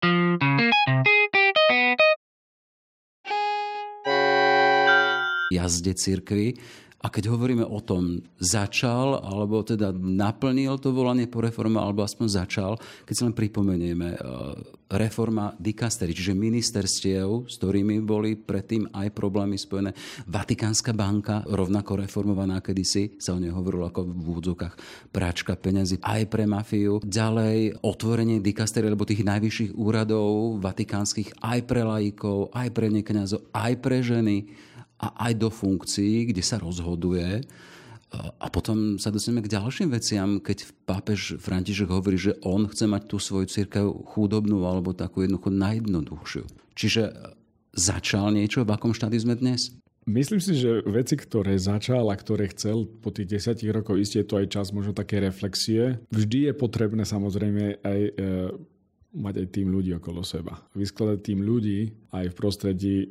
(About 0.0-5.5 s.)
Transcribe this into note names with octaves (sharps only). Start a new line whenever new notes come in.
F3
C#3
A#3
G#5
C3
G#4
G4
D#5
B3
D#5
G#4
C#3 F#4 G5 B5
F6 G6 F#7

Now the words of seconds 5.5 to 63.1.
jazde cirkvi. A keď hovoríme o tom, začal, alebo teda naplnil to volanie po reforme, alebo aspoň začal, keď si len pripomenieme, e, reforma dikastery, čiže ministerstiev, s ktorými boli predtým aj problémy spojené. Vatikánska banka, rovnako reformovaná kedysi, sa o nej hovorilo ako v úvodzovkách práčka peňazí aj pre mafiu. Ďalej otvorenie dikastery, alebo tých najvyšších úradov vatikánskych aj pre laikov, aj pre nekňazov, aj pre ženy a aj do funkcií, kde sa rozhoduje. A potom sa dostaneme k ďalším veciam, keď pápež František hovorí, že on chce mať tú svoju církev chudobnú alebo takú jednoducho najjednoduchšiu. Čiže začal niečo, v akom štádiu sme dnes? Myslím si, že veci, ktoré začal a ktoré chcel po tých desiatich rokoch, isté je to aj čas možno také reflexie. Vždy je potrebné samozrejme aj e, mať aj tým ľudí okolo seba. Vyskladať tým ľudí aj v prostredí